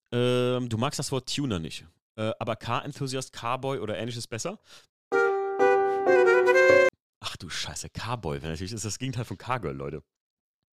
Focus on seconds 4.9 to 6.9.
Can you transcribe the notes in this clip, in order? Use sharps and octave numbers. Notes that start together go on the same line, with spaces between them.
G4 A#4
G4 B4
F#4 C5
B4
A#4
B4
B4
C5
C#5